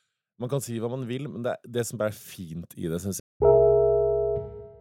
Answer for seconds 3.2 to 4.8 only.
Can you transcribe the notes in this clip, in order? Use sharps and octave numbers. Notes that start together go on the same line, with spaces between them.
C2 G#4 A#4 E5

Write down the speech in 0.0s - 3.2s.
Man kan si hva man vil, men det, det som er fint i det, syns